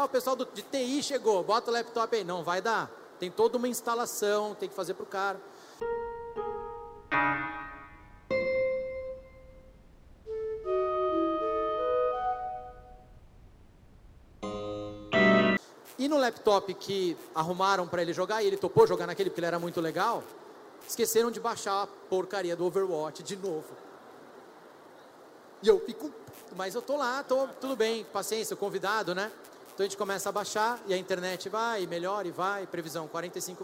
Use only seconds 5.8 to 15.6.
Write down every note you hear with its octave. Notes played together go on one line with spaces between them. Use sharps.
A#4
G#4 A#4
C#3 D4 D#4
C5
A4
F#4 D#5
E4
A4
B4
F#5
G#2 C6
G2 B2 G3 A3 D#4 E5